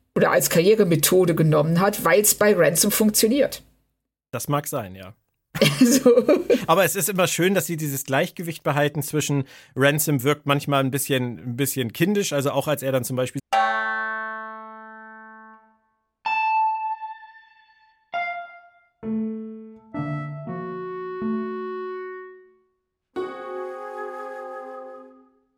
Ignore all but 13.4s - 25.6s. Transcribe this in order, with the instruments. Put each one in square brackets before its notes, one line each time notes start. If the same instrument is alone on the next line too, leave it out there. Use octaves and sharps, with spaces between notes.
[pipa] A3 C#5 G5
[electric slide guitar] A5
F5
[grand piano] A3
[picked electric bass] D3 A#3 D4 [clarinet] E5
[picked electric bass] F3 A#3 [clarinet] F#4
[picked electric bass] A3
[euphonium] C4 [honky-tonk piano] F#4 [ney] G#4